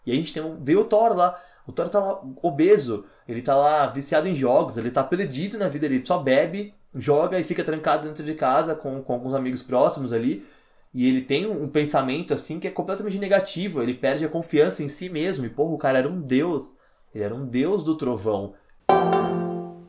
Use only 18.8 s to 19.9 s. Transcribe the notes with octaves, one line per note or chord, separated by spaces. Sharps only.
F3 G4
A3
G4
F3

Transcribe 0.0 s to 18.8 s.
E a gente tem um, vê o Thor lá. O Thor tá lá obeso, ele tá lá viciado em jogos, ele tá perdido na vida, ele só bebe, joga e fica trancado dentro de casa com, com alguns amigos próximos ali. E ele tem um pensamento assim que é completamente negativo, ele perde a confiança em si mesmo. E porra, o cara era um deus. Ele era um deus do trovão.